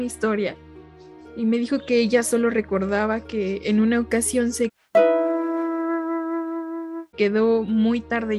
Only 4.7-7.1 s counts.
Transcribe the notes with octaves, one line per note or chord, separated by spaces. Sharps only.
D#4 E4 B4 E5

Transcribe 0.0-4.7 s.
historia? Y me dijo que ella solo recordaba que en una ocasión se